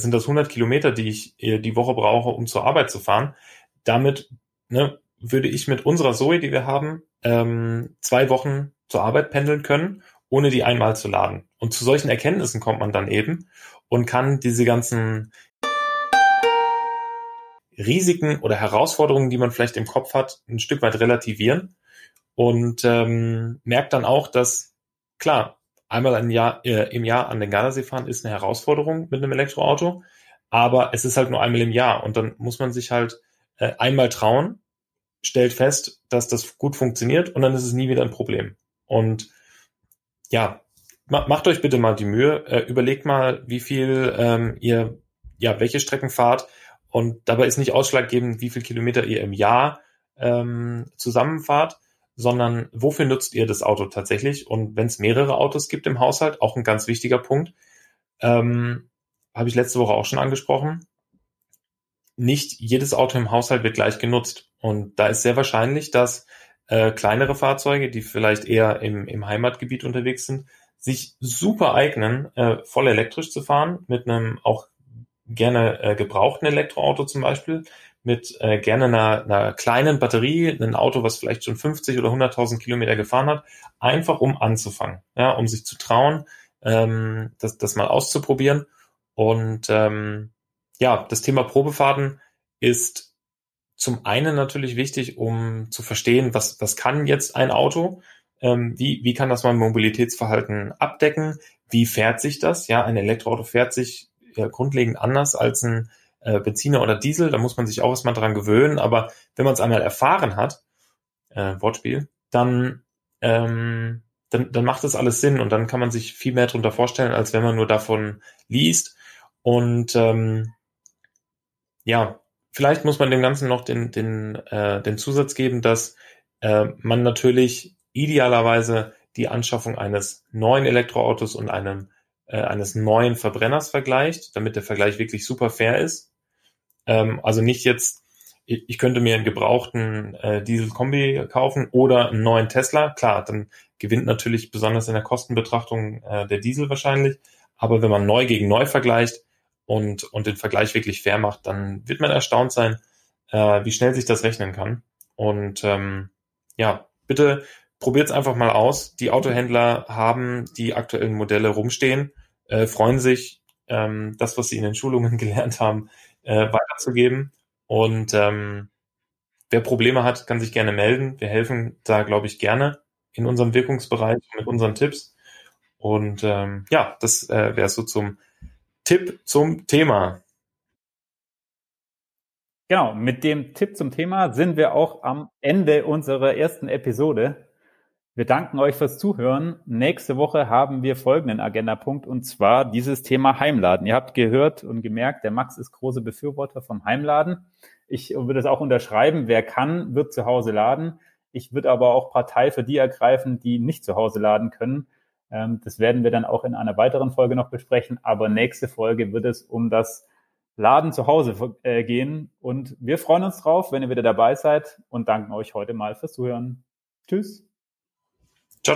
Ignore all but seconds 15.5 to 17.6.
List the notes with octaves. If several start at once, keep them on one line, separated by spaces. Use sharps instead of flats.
D5
G5
A#4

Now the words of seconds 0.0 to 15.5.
sind das 100 Kilometer, die ich äh, die Woche brauche, um zur Arbeit zu fahren. Damit ne, würde ich mit unserer Zoe, die wir haben, ähm, zwei Wochen zur Arbeit pendeln können, ohne die einmal zu laden. Und zu solchen Erkenntnissen kommt man dann eben und kann diese ganzen